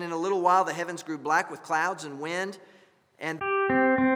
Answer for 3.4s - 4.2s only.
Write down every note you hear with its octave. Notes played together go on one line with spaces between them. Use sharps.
G4
C4
C4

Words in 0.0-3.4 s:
in a little while the heavens grew black with clouds and wind, and